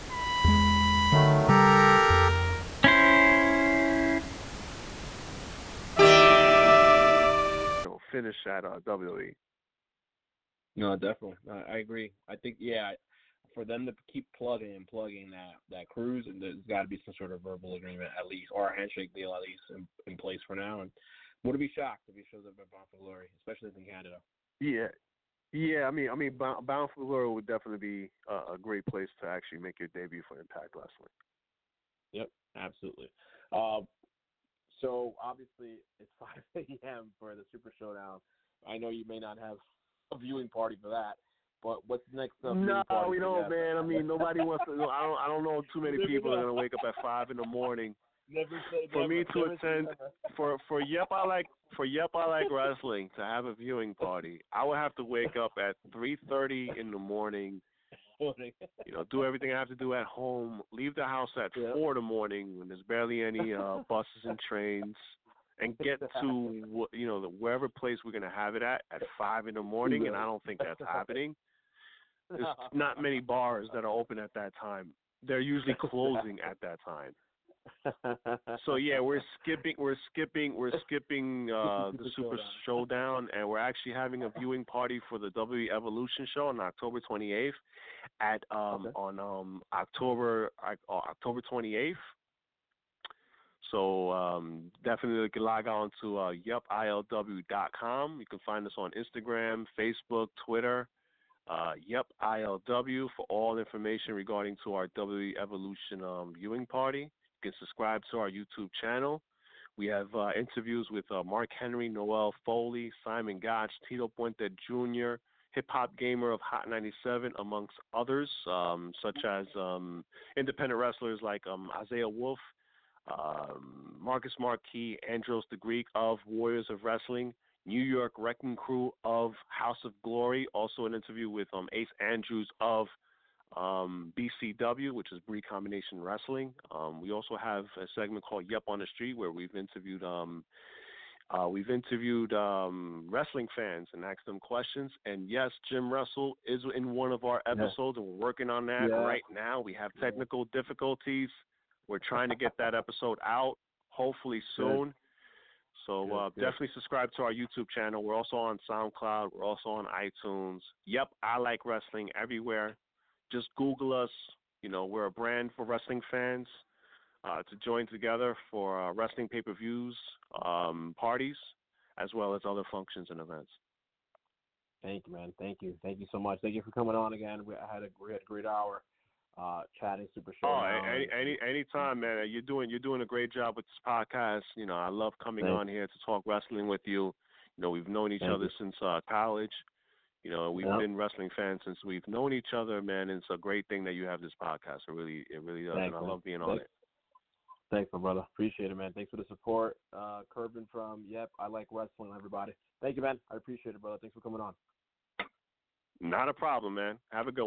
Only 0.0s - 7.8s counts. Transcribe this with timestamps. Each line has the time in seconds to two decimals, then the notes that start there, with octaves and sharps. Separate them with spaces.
0.11 B5
0.44 E2 G#3
1.12 D3 D#3 F#3 A3
1.48 C#3 G3 G4 A4 A#4 A#5
2.10 F2
2.84 C#4 E4 C5
5.99 D#3 G4 D5 E5 D6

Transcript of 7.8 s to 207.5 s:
know finish at uh, WWE. No, definitely, I, I agree. I think yeah, for them to keep plugging and plugging that that cruise, and there's got to be some sort of verbal agreement at least, or a handshake deal at least in, in place for now. And would be shocked if he shows up at Bound for Glory, especially in Canada. Yeah, yeah. I mean, I mean, Bound, Bound for Glory would definitely be a, a great place to actually make your debut for Impact Wrestling. Yep, absolutely. Uh, so obviously it's 5 a.m. for the Super Showdown. I know you may not have a viewing party for that, but what's next up? No, we don't, man. I mean, nobody wants to. I don't. I don't know too many people are gonna wake up at five in the morning. Never say for never, me to attend for for Yep I like for Yep I like wrestling to have a viewing party. I would have to wake up at three thirty in the morning. you know, do everything I have to do at home. Leave the house at yep. four in the morning when there's barely any uh buses and trains, and get to you know the wherever place we're gonna have it at at five in the morning. And I don't think that's happening. There's not many bars that are open at that time. They're usually closing at that time so yeah, we're skipping we're skipping we're skipping uh the Super Showdown and we're actually having a viewing party for the W Evolution show on October 28th at um okay. on um October uh, October 28th. So um, definitely can log on to uh, yepilw.com. You can find us on Instagram, Facebook, Twitter. Uh, yep, ILW for all information regarding to our W Evolution um, viewing party. You can subscribe to our YouTube channel. We have uh, interviews with uh, Mark Henry, Noelle Foley, Simon Gotch, Tito Puente Jr., Hip Hop Gamer of Hot 97, amongst others, um, such as um, independent wrestlers like um, Isaiah Wolf, um, Marcus Marquis, Andros the Greek of Warriors of Wrestling, New York Wrecking Crew of House of Glory, also an interview with um, Ace Andrews of um, BCW, which is Brii Combination Wrestling. Um, we also have a segment called Yep on the Street where we've interviewed um, uh, we've interviewed um, wrestling fans and asked them questions. And yes, Jim Russell is in one of our episodes, yeah. and we're working on that yeah. right now. We have technical difficulties. We're trying to get that episode out, hopefully soon. Good. So uh, good, definitely subscribe to our YouTube channel. We're also on SoundCloud. We're also on iTunes. Yep, I like wrestling everywhere. Just Google us. You know, we're a brand for wrestling fans uh, to join together for uh, wrestling pay per views, um, parties, as well as other functions and events. Thank you, man. Thank you. Thank you so much. Thank you for coming on again. We had a great, great hour uh, chatting Super Show. Oh, any, any anytime, man. You're doing you're doing a great job with this podcast. You know, I love coming Thanks. on here to talk wrestling with you. You know, we've known each Thank other you. since uh, college. You know, we've yep. been wrestling fans since we've known each other, man. And it's a great thing that you have this podcast. It really, it really does, Thanks, and I man. love being on it. Thanks, my brother. Appreciate it, man. Thanks for the support. Uh, from Yep, I like wrestling. Everybody, thank you, man. I appreciate it, brother. Thanks for coming on. Not a problem, man. Have a good